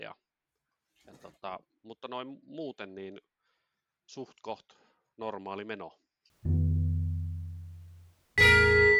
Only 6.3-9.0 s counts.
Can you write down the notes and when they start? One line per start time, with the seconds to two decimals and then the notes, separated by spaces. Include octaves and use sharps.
6.45 F2 D#3 B3
8.38 A1 E2 A2 G#4 A#4 B6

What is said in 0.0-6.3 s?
Ja, ja tota, mutta noin muuten niin suht koht normaali meno